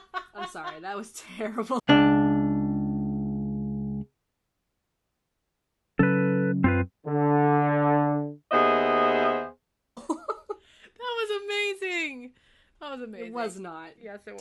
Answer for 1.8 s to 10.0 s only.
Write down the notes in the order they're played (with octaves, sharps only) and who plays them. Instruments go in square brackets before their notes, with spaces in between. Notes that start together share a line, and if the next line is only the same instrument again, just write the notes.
[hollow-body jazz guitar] C#2 D4
[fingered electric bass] C#3 F#3 C#4 [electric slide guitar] A4 B4
[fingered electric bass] F#2 [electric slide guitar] C4 F4 B4
[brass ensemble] D3
[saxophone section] D#2 B3 G#4 C5 D#5 E5